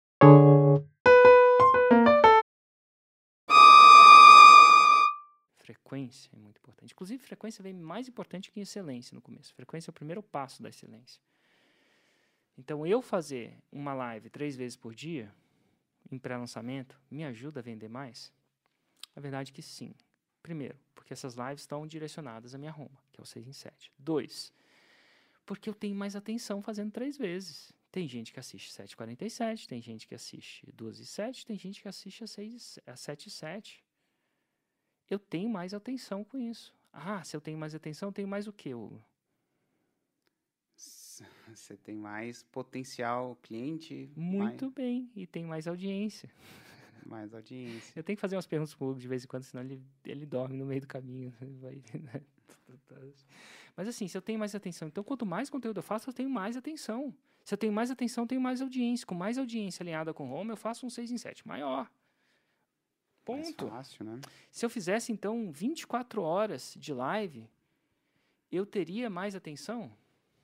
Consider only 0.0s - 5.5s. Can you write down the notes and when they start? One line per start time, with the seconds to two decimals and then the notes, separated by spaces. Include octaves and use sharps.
0.21 D3 G#4 C#5
1.06 B4
1.25 B4
1.60 C6
1.74 B4
1.91 A#3
2.06 D5
2.24 A4
3.52 D6 D#6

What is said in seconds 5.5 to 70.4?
Frequência é muito importante. Inclusive, frequência vem mais importante que excelência no começo. Frequência é o primeiro passo da excelência. Então, eu fazer uma live três vezes por dia, em pré-lançamento, me ajuda a vender mais? A verdade é que sim. Primeiro, porque essas lives estão direcionadas à minha Roma, que é o 6 em 7. Dois, porque eu tenho mais atenção fazendo três vezes. Tem gente que assiste 7h47, tem gente que assiste 12 e 7, tem gente que assiste a, 6, a 7 e 7. Eu tenho mais atenção com isso. Ah, se eu tenho mais atenção, eu tenho mais o quê, Hugo? Você tem mais potencial cliente, Muito bem, e tem mais audiência. mais, mais audiência. Eu tenho que fazer umas perguntas pro Hugo de vez em quando, senão ele, ele dorme no meio do caminho. Vai, Mas assim, se eu tenho mais atenção, então quanto mais conteúdo eu faço, eu tenho mais atenção. Se eu tenho mais atenção, eu tenho mais audiência. Com mais audiência alinhada com Roma, eu faço um 6 em 7 maior. Mais Ponto. fácil, né? Se eu fizesse, então, 24 horas de live, eu teria mais atenção?